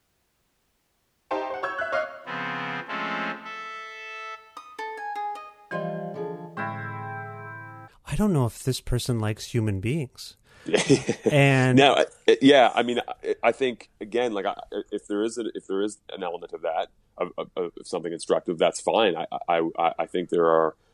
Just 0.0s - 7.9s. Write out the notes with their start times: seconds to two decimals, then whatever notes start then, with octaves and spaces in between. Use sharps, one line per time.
1.31 D#4 G4 C5 E5 G5 A5
1.50 C5 F#5
1.63 C#5 C#6 E6 G6 G#6
1.79 E5 F#6
1.92 C#5 D#5 F5 D6 F6 C7
2.26 C#3 F3 B3 C4
2.88 F3 G#3 A3 C4 C#4 A4
3.44 A4 E5
4.57 D#6
4.79 A4
4.97 G#5
5.15 G#4
5.35 D#5
5.71 E3 F3 G3 D#5 F5 C6
6.14 D3 F3 G#4
6.57 A2 D3 G#3 C4 E4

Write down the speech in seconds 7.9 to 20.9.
I don't know if this person likes human beings and now, yeah, I mean, I think again, like if there is a, if there is an element of that of, of, of something instructive, that's fine. I, I, I think there are.